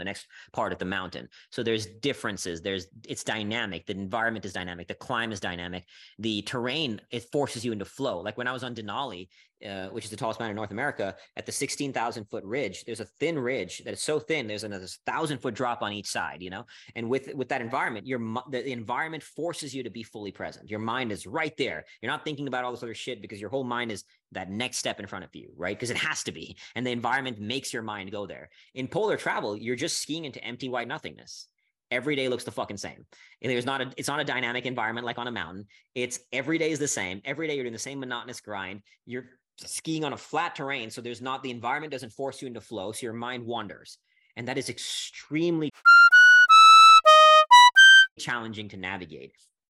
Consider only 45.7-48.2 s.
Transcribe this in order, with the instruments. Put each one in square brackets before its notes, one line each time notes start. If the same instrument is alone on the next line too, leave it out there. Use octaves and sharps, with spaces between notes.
[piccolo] F6
F#6
E6
D#5
B5
G6